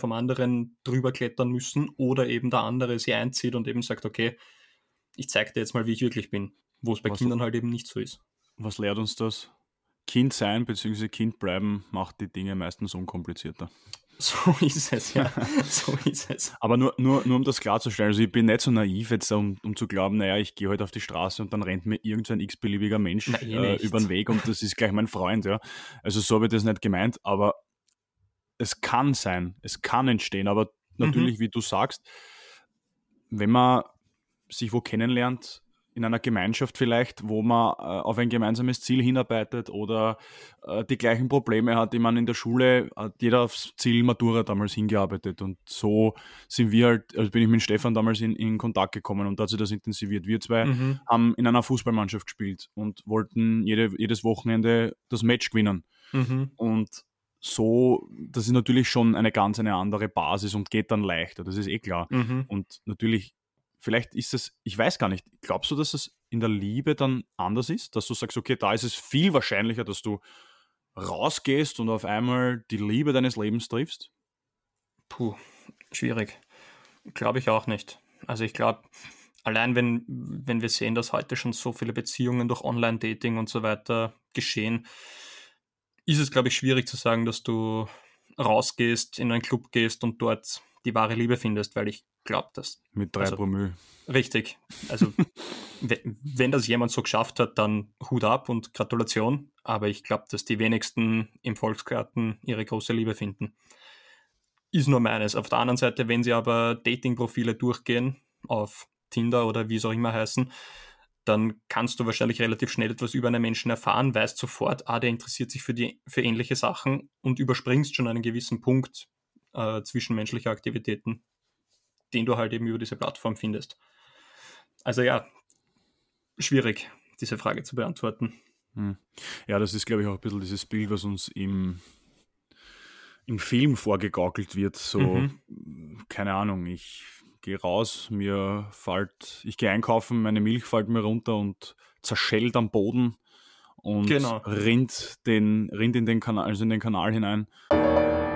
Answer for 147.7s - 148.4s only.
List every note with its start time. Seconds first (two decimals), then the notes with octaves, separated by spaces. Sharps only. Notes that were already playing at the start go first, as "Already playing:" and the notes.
147.71 E1 D#2 D#3 D5
147.83 C#5
147.96 D5